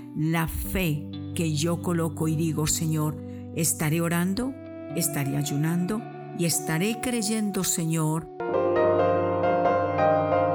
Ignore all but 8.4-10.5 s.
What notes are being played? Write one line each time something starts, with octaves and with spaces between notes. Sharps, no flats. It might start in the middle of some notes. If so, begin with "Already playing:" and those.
Already playing: F3 F4 A#4
G2
G4 C5
F3
A#4 D#5
G2
F3 C5 F5
F3
F3
G2 C5 F5
G2 C5 F5
D#3
G2 D#5 G5
D#3
D#3 C5 F5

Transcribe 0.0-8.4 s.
La fe que yo coloco y digo, Señor, estaré orando, estaré ayunando y estaré creyendo, Señor,